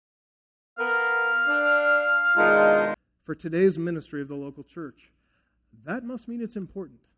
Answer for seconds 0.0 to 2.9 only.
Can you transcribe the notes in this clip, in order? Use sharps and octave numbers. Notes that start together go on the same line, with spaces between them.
B3 A#4 F5
D4
B2 D#3 G#3 D4 D#4 F4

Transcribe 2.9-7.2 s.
for today's ministry of the local church. That must mean it's important,